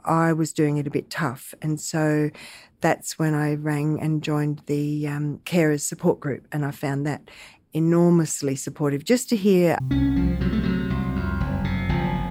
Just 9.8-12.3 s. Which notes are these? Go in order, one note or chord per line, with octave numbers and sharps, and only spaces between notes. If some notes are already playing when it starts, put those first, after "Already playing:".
Already playing: C3
C2 C#4
C2 F3
C3 F#3
A3
C3 F#3
C2
F2
F#1
C3
F#1 F3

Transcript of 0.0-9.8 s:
I was doing it a bit tough. And so that's when I rang and joined the um, carers support group. And I found that enormously supportive just to hear